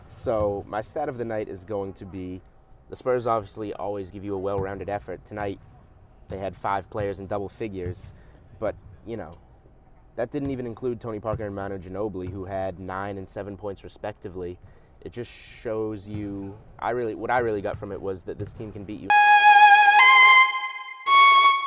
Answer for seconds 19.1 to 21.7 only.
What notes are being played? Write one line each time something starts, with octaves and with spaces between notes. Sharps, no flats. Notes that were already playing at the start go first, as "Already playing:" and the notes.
Already playing: G#5
C6
C#6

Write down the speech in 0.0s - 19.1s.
So my stat of the night is going to be the Spurs obviously always give you a well-rounded effort. Tonight they had five players in double figures, but you know that didn't even include Tony Parker and Manu Ginobili, who had nine and seven points respectively. It just shows you. I really, what I really got from it was that this team can beat you